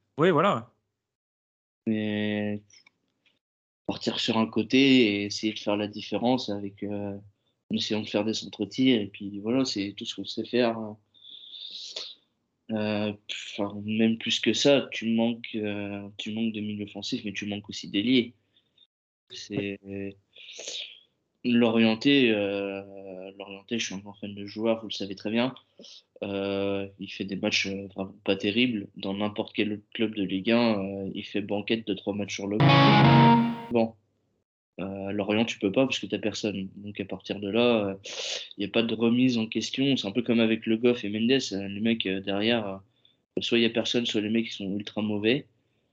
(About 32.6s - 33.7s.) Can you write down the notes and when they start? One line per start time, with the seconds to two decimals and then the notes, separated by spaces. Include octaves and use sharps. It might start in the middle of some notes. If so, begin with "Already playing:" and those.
Already playing: C#3 E3
32.69 C#4
32.87 G#3
33.04 A#3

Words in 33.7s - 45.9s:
banc. Lorient, tu peux pas parce que tu personne. Donc à partir de là, il n'y a pas de remise en question. C'est un peu comme avec Le Goff et Mendes. Les mecs derrière soit il n'y a personne, soit les mecs sont ultra mauvais.